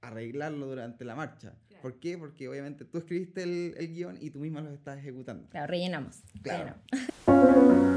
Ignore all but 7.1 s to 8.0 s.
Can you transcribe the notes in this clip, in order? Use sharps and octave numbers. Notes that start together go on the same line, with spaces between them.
C#4 F4
C4
C#4
B3
F#2